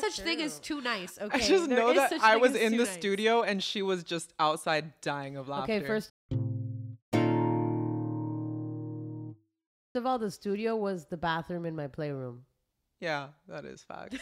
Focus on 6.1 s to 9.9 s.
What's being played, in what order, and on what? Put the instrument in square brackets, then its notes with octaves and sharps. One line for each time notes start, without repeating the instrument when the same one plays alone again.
[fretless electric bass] A2 C3
[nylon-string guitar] A#2 D#3 C#4 D#4 F4 A4